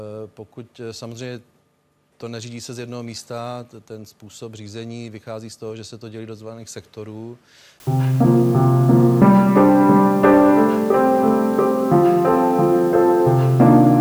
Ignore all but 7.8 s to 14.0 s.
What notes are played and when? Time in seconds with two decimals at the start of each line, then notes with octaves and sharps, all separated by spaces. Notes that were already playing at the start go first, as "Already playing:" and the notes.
7.87 C3
8.20 F3 A#3
8.54 C3
8.89 F3 A#3
9.22 G3
9.55 D4 G4 C5
9.89 G3
10.23 D4 G4 C5
10.57 A3
10.90 C4 G4
11.24 A3
11.58 C4 G4
11.91 F3
12.25 C4 F4 A4 C5
12.59 F3
12.93 C4 F4 A4 C5
13.26 C3
13.59 D#3 A#3 D4 F4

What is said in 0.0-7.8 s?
pokud samozřejmě to neřídí se z jednoho místa, ten způsob řízení vychází z toho, že se to dělí do zvaných sektorů.